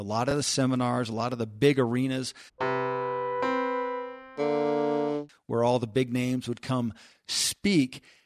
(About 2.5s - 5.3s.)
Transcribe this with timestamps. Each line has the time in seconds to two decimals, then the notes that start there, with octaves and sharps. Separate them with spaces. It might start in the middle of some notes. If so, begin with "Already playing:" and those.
2.61 C3 B4
3.42 C4
4.39 D3 A#3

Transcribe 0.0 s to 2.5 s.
a lot of the seminars, a lot of the big arenas